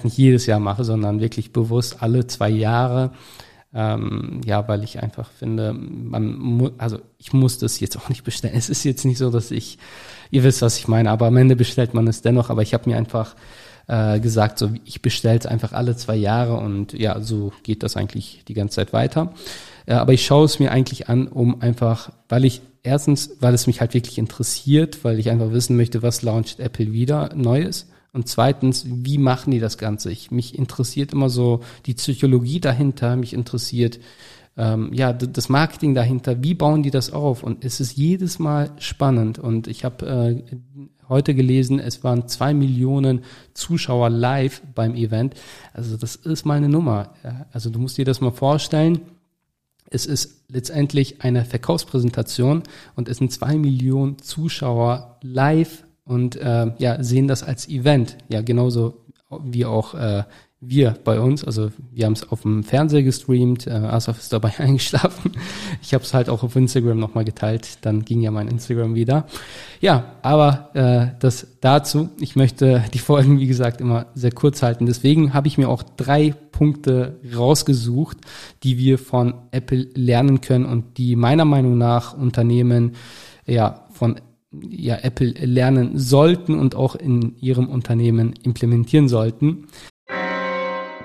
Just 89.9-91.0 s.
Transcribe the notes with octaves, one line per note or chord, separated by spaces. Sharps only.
F#3 C4 C#4 D#4 G4 C5 F#5 B6